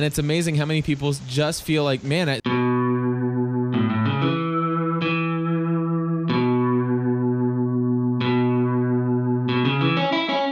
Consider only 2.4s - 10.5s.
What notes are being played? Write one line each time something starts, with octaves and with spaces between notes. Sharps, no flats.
B2
A2
A2
C#3
E3
E3
B2
B2
B2
C#3
E3
C#4
E4
C#4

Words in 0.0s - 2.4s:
it's amazing how many people just feel like, man, I,